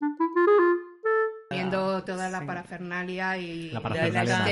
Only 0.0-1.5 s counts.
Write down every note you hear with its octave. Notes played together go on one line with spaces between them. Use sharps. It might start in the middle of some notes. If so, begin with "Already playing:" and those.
D4
E4
F4
G#4
F4
A4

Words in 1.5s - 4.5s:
poniendo toda la Sí. parafernalia y, La y parafernalia la nazi.